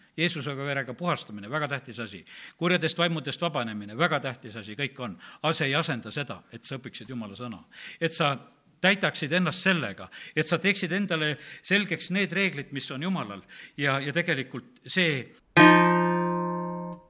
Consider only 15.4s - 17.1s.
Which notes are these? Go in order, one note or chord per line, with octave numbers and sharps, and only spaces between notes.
F3 D#4